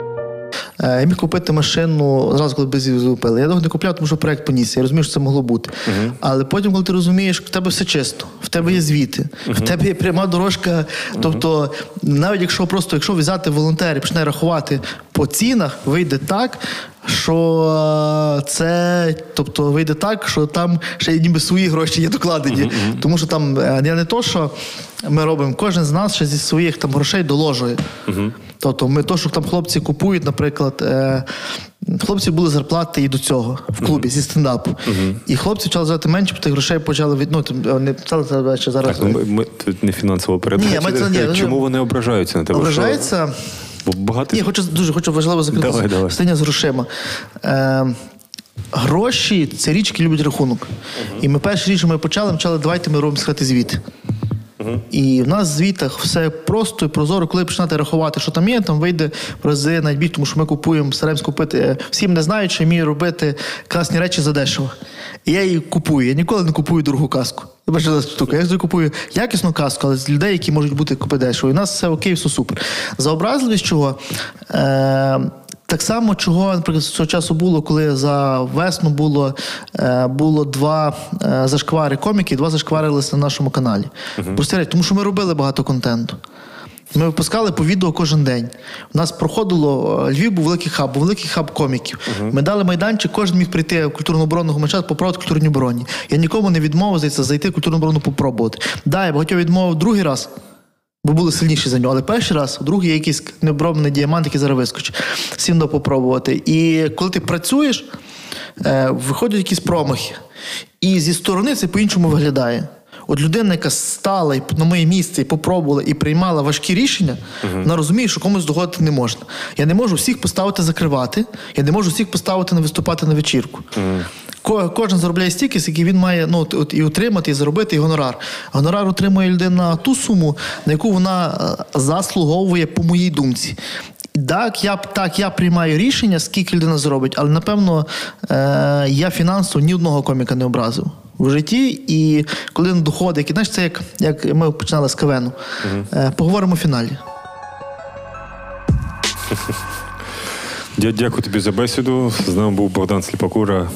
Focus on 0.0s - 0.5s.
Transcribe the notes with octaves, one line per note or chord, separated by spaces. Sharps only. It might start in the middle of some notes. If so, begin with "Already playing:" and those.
Already playing: B2 A#4
D5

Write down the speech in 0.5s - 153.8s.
Е, Я міг купити машину зразу, коли без купили. Я довго не купляв, тому що проект поніс. Я розумію, що це могло бути. Але потім, коли ти розумієш, в тебе все чисто, в тебе є звіти, в тебе є пряма дорожка. Тобто, навіть якщо просто якщо взяти волонтер і почне рахувати по цінах, вийде так. Що це, тобто вийде так, що там ще ніби свої гроші є докладені. Тому що там е, я не то, що ми робимо, кожен з нас ще зі своїх там грошей доложує. Тобто, ми то, що там хлопці купують, наприклад, е, хлопці були зарплати і до цього в клубі зі стендапу. І хлопці почали взяти менше, бо тих грошей почали від ну, вони почали це ще зараз. Так, ну, ми, ми тут не фінансова передача. Чому вони ображаються на тебе? Бо багато Ні, хочу дуже хочу важливо закрити Давай, давай. з грошима. Е, гроші це річ, які люблять рахунок. І ми перші річ, що ми почали, почали, давайте ми робимо сказати звіт. І в нас в звітах все просто і прозоро, коли починати рахувати, що там є, там вийде в рази навіть більше, тому що ми купуємо, стараємось купити. е, Всім не знають, що вмію робити класні речі за дешево. І я її купую. Я ніколи не купую дорогу каску. Я бачила штуку. Я завжди купую якісну каску, але з людей, які можуть бути купити дешево. І у нас все окей, все супер. За образливість чого? Е- так само, чого, наприклад, з цього часу було, коли за весну було, е, було два е, зашквари коміки, два зашкварилися на нашому каналі. Речі, тому що ми робили багато контенту. Ми випускали по відео кожен день. У нас проходило е, Львів був великий хаб, був великий хаб коміків. Ми дали майданчик, кожен міг прийти в культурну оборону гумачат, попробувати культурні обороні. Я нікому не відмовив зайти в культурну оборону попробувати. Да, я багатьох відмовив другий раз. Бо були сильніші за нього. Але перший раз, другий якийсь необроблений діамант, який зараз вискочить. Всім до попробувати. І коли ти працюєш, е, виходять якісь промахи. І зі сторони це по-іншому виглядає. От людина, яка стала і на моє місце і попробувала і приймала важкі рішення, вона розуміє, що комусь доходити не можна. Я не можу всіх поставити закривати, я не можу всіх поставити на виступати на вечірку. Ко- Кожен заробляє стільки, скільки він має ну, от, от, і отримати, і заробити, і гонорар. Гонорар отримує людина ту суму, на яку вона е, заслуговує, по моїй думці. Так, я так, я приймаю рішення, скільки людина зробить, але напевно е, я фінансово ні одного коміка не образив в житті. І коли він доходить, знаєш, це як, як ми починали з кавену. Угу. поговоримо в фіналі. Я Дякую тобі за бесіду. З нами був Богдан Сліпакура.